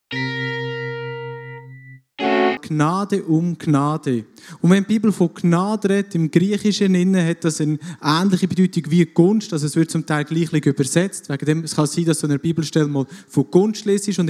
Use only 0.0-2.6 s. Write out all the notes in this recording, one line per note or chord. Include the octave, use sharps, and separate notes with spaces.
C3 A#4 B6
A3 C4 C#4 F#4 G#4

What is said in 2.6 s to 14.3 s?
Gnade um Gnade. Und wenn die Bibel von Gnade redet, im Griechischen innen, hat das eine ähnliche Bedeutung wie Gunst, also es wird zum Teil gleich übersetzt. Wegen dem, es kann sein, dass du in einer Bibelstelle mal von Gunst lesest und